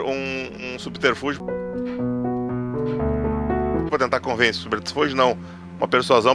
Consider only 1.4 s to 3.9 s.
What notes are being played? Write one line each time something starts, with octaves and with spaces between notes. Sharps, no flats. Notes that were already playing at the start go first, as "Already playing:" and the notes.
Already playing: F#3 B3 F#4
B4
B3
B2
F#4
B2
D3
D2
A3
F#4
E3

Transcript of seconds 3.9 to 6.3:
pra tentar convencer. Subterfúgio não. Uma persuasão